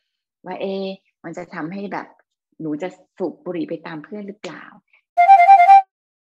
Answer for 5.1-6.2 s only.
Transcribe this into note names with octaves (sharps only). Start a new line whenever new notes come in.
F5
G5
F5
G5
F5
G5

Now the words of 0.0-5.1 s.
ว่าเอมันจะทำให้แบบหนูจะสูบบุหรี่ไปตามเพื่อนหรือเปล่า